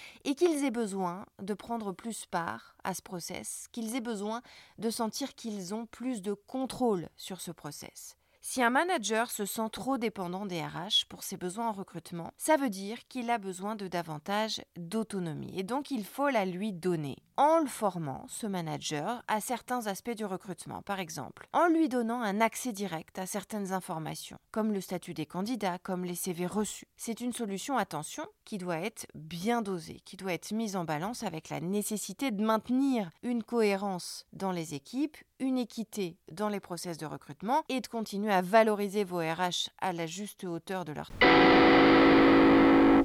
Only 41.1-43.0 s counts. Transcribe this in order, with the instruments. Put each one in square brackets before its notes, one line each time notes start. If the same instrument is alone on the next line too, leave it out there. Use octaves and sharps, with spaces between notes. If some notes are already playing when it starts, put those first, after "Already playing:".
[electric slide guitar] C#4 E4 F#4 G4 B4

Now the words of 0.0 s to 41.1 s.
et qu'ils aient besoin de prendre plus part à ce process, qu'ils aient besoin de sentir qu'ils ont plus de contrôle sur ce process. Si un manager se sent trop dépendant des RH pour ses besoins en recrutement, ça veut dire qu'il a besoin de davantage d'autonomie et donc il faut la lui donner en le formant, ce manager, à certains aspects du recrutement, par exemple, en lui donnant un accès direct à certaines informations, comme le statut des candidats, comme les CV reçus. C'est une solution, attention, qui doit être bien dosée, qui doit être mise en balance avec la nécessité de maintenir une cohérence dans les équipes, une équité dans les process de recrutement et de continuer à valoriser vos RH à la juste hauteur de leur